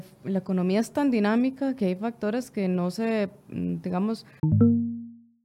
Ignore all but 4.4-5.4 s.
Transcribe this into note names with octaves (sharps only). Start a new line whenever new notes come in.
D#3
G#2
A#3